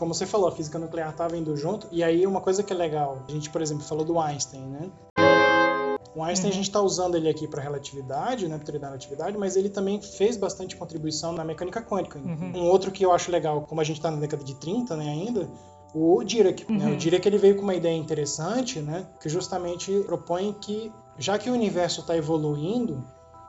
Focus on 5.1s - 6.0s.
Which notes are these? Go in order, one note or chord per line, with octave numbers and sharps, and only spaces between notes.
E3 C4 G#4 C5 C#5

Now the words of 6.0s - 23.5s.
O Einstein uhum. a gente está usando ele aqui para relatividade, né, teoria da relatividade, mas ele também fez bastante contribuição na mecânica quântica. Uhum. Um outro que eu acho legal, como a gente está na década de 30, né, ainda, o Dirac. Uhum. Né? O. Dirac ele veio com uma ideia interessante, né, que justamente propõe que já que o universo está evoluindo,